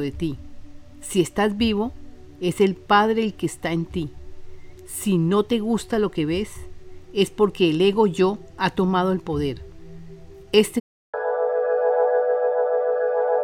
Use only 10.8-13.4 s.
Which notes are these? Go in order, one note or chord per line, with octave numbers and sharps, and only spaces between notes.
A4 B4 D5 E5 F#5 G#5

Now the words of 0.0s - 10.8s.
de ti. Si estás vivo, es el Padre el que está en ti. Si no te gusta lo que ves, es porque el ego yo ha tomado el poder. Este